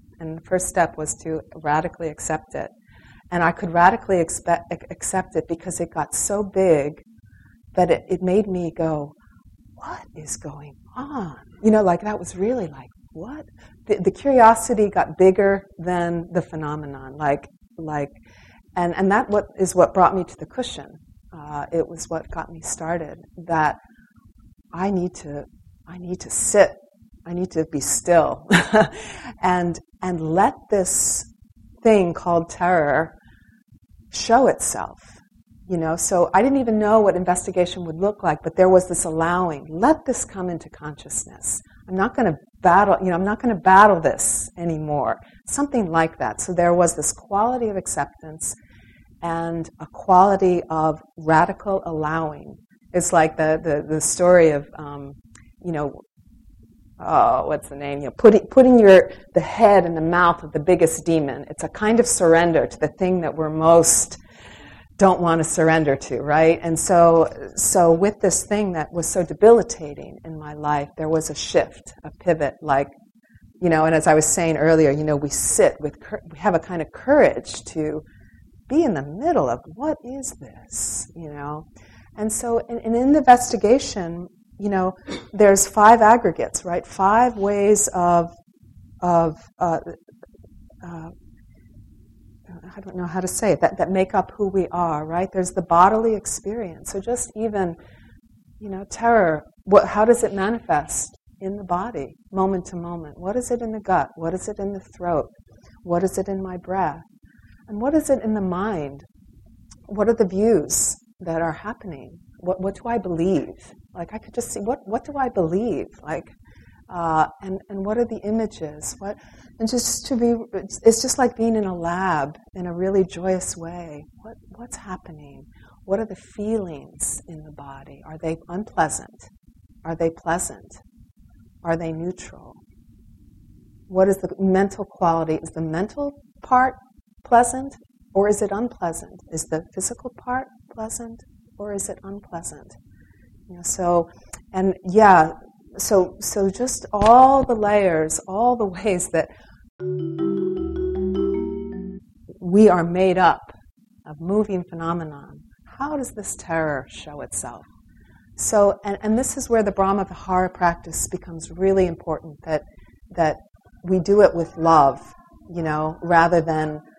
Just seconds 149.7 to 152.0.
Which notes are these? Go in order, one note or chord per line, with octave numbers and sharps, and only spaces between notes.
D3 F#4
E4
G3 E4 G4
F#4
D2 E4
F#4
G3 F#4
E4 G4
A#3
F#3